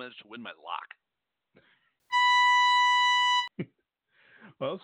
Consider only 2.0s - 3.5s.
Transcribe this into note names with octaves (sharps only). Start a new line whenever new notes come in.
B5